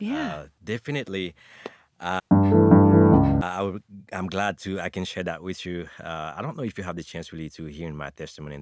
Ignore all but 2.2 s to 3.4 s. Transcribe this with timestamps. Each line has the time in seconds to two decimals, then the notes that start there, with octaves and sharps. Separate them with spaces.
2.31 G2
2.51 E3 A3
2.71 G2
2.91 E3 A3
3.11 C#2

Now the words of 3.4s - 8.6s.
I would, I'm glad to I can share that with you. Uh, I don't know if you have the chance really to hear my testimony in